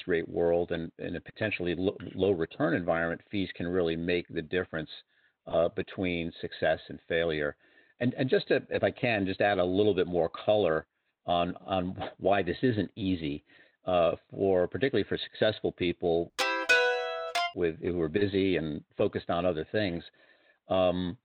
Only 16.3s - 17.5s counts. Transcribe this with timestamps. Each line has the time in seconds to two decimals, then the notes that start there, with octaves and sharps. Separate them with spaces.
16.39 E4 G4 C5
16.69 B4 C#5 E5 F#5
17.35 F5 C6